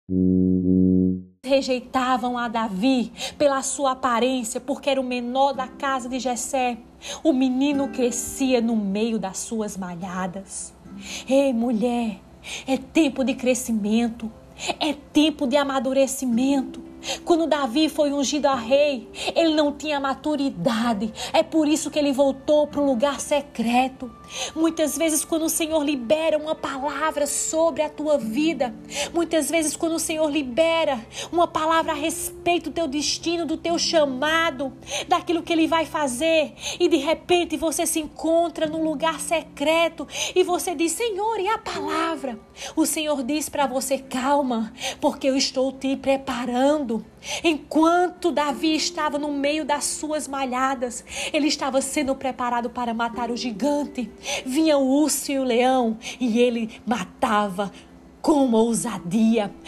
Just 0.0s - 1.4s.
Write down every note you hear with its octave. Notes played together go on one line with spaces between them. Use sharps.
F#2
F#2